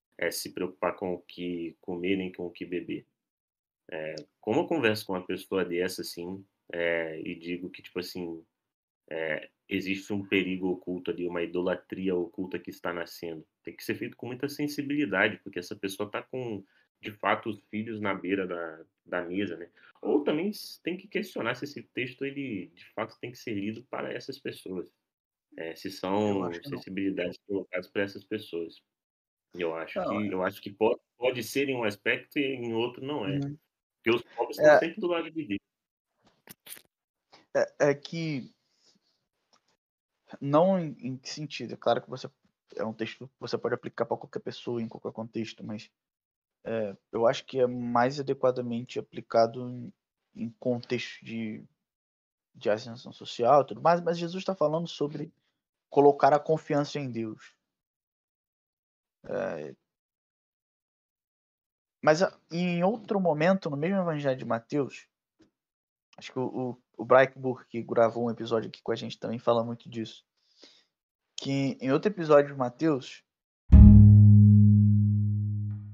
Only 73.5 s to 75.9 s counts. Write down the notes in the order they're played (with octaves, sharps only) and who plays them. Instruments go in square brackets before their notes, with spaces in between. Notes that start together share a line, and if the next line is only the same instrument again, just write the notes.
[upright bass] G#2 G#3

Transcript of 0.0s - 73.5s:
é, se preocupar com o que comer nem com o que beber? É, como eu converso com uma pessoa dessa, assim, é, e digo que, tipo assim, é, existe um perigo oculto ali, uma idolatria oculta que está nascendo. Tem que ser feito com muita sensibilidade, porque essa pessoa está com, de fato, os filhos na beira da, da mesa, né? Ou também tem que questionar se esse texto, ele, de fato, tem que ser lido para essas pessoas. É, se são sensibilidades colocadas para essas pessoas. Eu acho não, que, é. eu acho que pode, pode ser em um aspecto e em outro não é. Uhum. Porque os pobres é, estão sempre do lado de Deus. É, é que não em, em que sentido? É claro que você é um texto que você pode aplicar para qualquer pessoa, em qualquer contexto, mas é, eu acho que é mais adequadamente aplicado em, em contexto de, de ascensão social tudo mais, mas Jesus está falando sobre colocar a confiança em Deus. É, mas em outro momento, no mesmo Evangelho de Mateus, acho que o, o, o que gravou um episódio aqui com a gente, também fala muito disso. Que em outro episódio de Mateus,